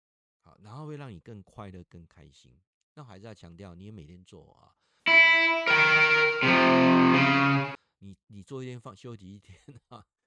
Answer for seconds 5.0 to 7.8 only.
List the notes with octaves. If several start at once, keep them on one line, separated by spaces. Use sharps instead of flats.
E4
A#4 G5
C3 F3
C#3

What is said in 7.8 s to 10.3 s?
你你做一天放休息一天啊，